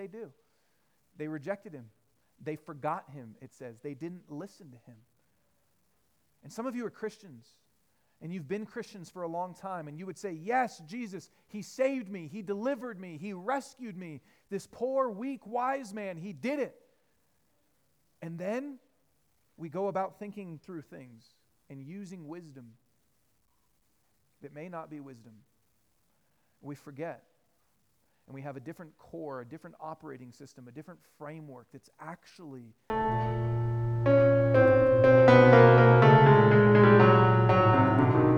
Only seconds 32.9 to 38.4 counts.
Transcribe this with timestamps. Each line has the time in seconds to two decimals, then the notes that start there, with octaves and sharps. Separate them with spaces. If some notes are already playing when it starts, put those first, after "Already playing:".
Already playing: A3
33.07 A#2
34.06 C#4
34.54 A2 C4
34.67 G#2
34.91 A#2
35.04 B2 C4
35.28 B3
35.53 A#3
35.78 A#3
36.02 C#3 A3
36.19 C#3
36.26 G#3
36.35 A#2
36.51 G#3
36.75 G#3
36.83 G3
37.00 F#3
37.49 G#2 F#3
37.61 A2
37.73 G#2 C3
37.87 A2
37.98 B2 D3
38.15 D#3